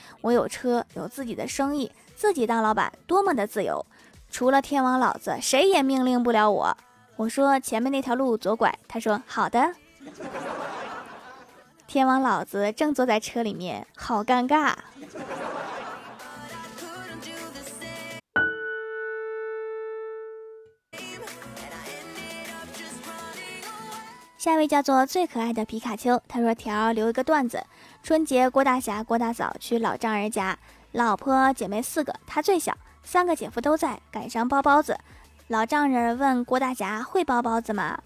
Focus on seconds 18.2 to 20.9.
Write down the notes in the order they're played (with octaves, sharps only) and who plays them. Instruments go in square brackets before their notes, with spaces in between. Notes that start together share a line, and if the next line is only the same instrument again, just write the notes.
[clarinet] A4 [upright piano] F#6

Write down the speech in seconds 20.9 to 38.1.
下一位叫做最可爱的皮卡丘，他说条留一个段子：春节郭大侠、郭大嫂去老丈人家，老婆姐妹四个，他最小，三个姐夫都在，赶上包包子。老丈人问郭大侠会包包子吗？